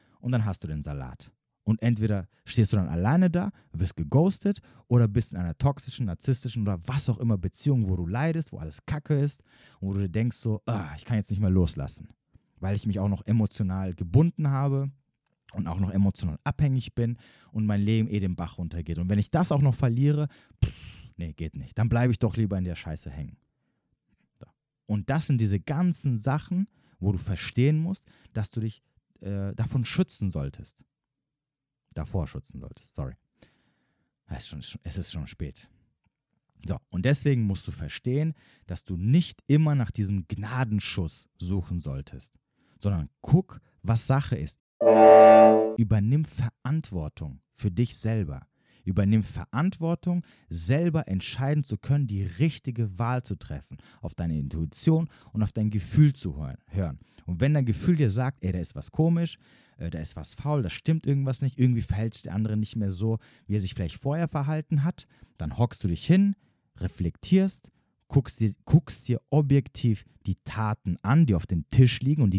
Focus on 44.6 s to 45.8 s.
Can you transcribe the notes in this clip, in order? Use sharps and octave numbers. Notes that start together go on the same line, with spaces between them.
A2 A3 D5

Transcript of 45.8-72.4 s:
Übernimm Verantwortung für dich selber. Übernimm Verantwortung, selber entscheiden zu können, die richtige Wahl zu treffen, auf deine Intuition und auf dein Gefühl zu hören. Und wenn dein Gefühl dir sagt, ey, da ist was komisch, äh, da ist was faul, da stimmt irgendwas nicht, irgendwie verhält sich der andere nicht mehr so, wie er sich vielleicht vorher verhalten hat, dann hockst du dich hin, reflektierst, guckst dir, guckst dir objektiv die Taten an, die auf dem Tisch liegen und die